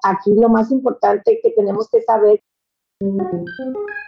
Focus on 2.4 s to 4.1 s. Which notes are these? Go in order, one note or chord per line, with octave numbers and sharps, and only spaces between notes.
G3
F#4
F3
G6
C4
G#4
G#5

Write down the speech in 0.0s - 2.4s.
aquí lo más importante que tenemos que saber